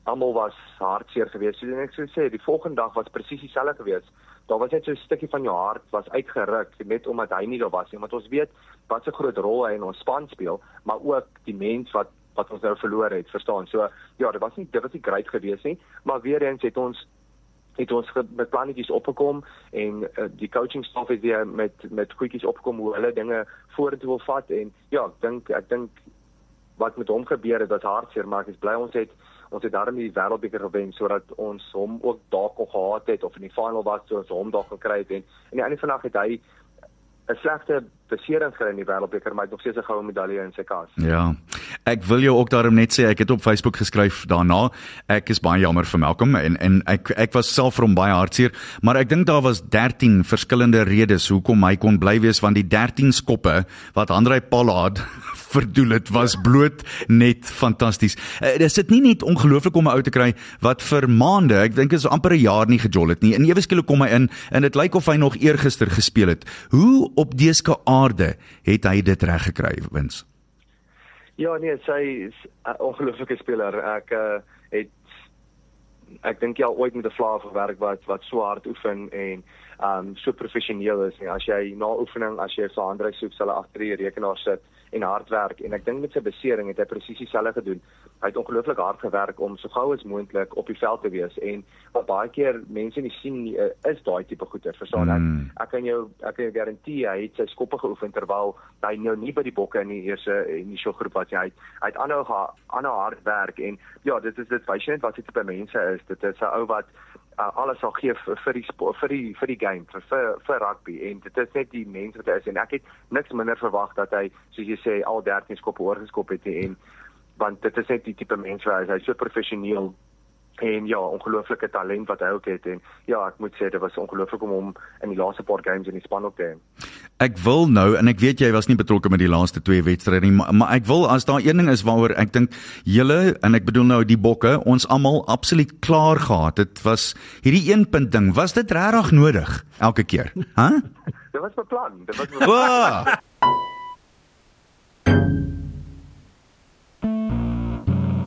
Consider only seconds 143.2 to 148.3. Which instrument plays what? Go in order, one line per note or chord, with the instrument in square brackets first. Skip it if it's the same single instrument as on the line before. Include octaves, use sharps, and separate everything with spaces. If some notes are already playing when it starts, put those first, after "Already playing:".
[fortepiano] B5
[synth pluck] G1 E2 G2 C#3 G6
[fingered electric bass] A3
A#1 A#3
F#2 C3 F#3 G#3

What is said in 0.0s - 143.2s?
Almal was hartseer geweest. So ek sou sê die volgende dag was presies dieselfde geweest. Daar was net so 'n stukkie van jou hart was uitgeruk net omdat hy nie daar was nie, want ons weet wat 'n groot rol hy in ons span speel, maar ook die mens wat wat ons nou verloor het, verstaan. So ja, dit was nie dit was nie great geweest nie, maar weer eens het ons het ons met plannetjies opgekom en uh, die coaching staff het weer met met goedjies opgekom hoe hulle dinge vorentoe wil vat en ja, ek dink ek dink wat met hom gebeur het wat hartseer maar ek is bly ons het ons het daarmee die wêreldbeker gewen sodat ons hom ook daar kon gehad het of in die final was soos hom daar gekry het en in die einde van die dag het hy 'n slegte besering gekry in die wêreldbeker maar hy het nog steeds 'n goue medalje in sy kas. Ja. Ek wil jou ook daarom net sê ek het op Facebook geskryf daarna. Ek is baie jammer vir Malcolm en en ek ek was self vir hom baie hartseer, maar ek dink daar was 13 verskillende redes hoekom hy kon bly wees want die 13 skoppe wat Andre Pollard verdoel het was bloot net fantasties. Uh, dit sit nie net ongelooflik om 'n ou te kry wat vir maande, ek dink is amper 'n jaar nie gejol het nie. En ewe skielik kom hy in en dit lyk of hy nog eergister gespeel het. Hoe op deeske aarde het hy dit reg gekry, Wins? Ja, nee, sy is 'n ongelooflike speler. Ek uh, het ek dink jy al ooit met 'n vlaag gewerk wat wat so hard oefen en um so professioneel is nie. As jy na oefening, as jy vir ander soek, sal hulle agter die rekenaar sit en hard werk en ek dink met sy besering het hy presies dieselfde gedoen. Hy het ongelooflik hard gewerk om so gou as moontlik op die veld te wees en wat baie keer mense nie sien nie, is daai tipe goeie. Verstaan ek? Mm. Ek kan jou ek kan jou garandeer hy het sy skoppe geoefen terwyl hy nou nie by die bokke in die eerste initial groep was nie. Hy het, hy het aanhou aanhou hard werk en ja, dit is dit wys net wat dit tipe mense is. Dit is 'n ou wat uh, alles sal gee vir, vir die spo- vir die vir die game vir vir, vir rugby. En dit is net die mens wat hy is. En ek het niks minder verwag dat hy soos jy sê al 13 skoppe oorgeskop het en want dit is net die tipe mens wat hy is. Hy's so professioneel en ja ongelooflike talent wat hy ook het en ja ek moet sê dit was ongelooflik om hom in die laaste paar games in die span ook te hê Ek wil nou en ek weet jy was nie betrokke met die laaste twee wedstryde nie, maar, maar ek wil as daar een ding is waaroor ek dink julle en ek bedoel nou die bokke, ons almal absoluut klaar gehad. Dit was hierdie een punt ding, was dit regtig nodig elke keer? Hæ? Huh? Dit was beplan dit was Wow.